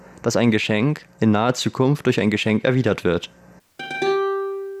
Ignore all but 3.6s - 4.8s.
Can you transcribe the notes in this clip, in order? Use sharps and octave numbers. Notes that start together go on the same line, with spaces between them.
G5
G5
G4